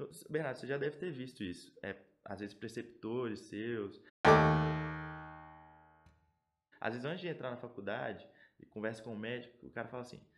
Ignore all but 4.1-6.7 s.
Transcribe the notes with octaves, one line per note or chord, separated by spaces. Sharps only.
D#2 A3 D6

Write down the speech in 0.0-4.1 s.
Bernardo, você já deve ter visto isso. É, às vezes, preceptores seus.